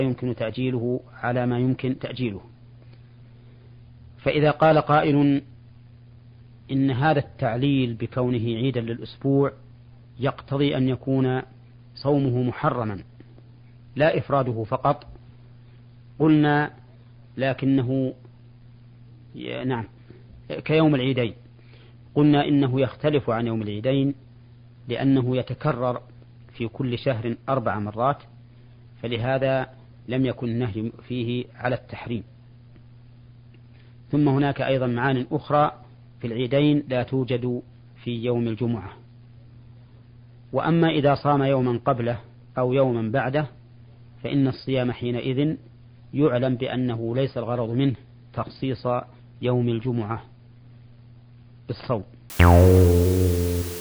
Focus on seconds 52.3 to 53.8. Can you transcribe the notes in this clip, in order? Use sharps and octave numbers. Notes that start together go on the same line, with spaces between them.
F2
F#2
F2
F#2
F2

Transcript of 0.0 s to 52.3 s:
يمكن تأجيله على ما يمكن تأجيله. فإذا قال قائل إن هذا التعليل بكونه عيدا للأسبوع يقتضي أن يكون صومه محرما لا إفراده فقط. قلنا لكنه نعم كيوم العيدين. قلنا إنه يختلف عن يوم العيدين لأنه يتكرر في كل شهر أربع مرات. فلهذا لم يكن النهي فيه على التحريم. ثم هناك أيضا معان أخرى في العيدين لا توجد في يوم الجمعة. وأما إذا صام يوما قبله أو يوما بعده فإن الصيام حينئذ يعلم بأنه ليس الغرض منه تخصيص يوم الجمعة بالصوم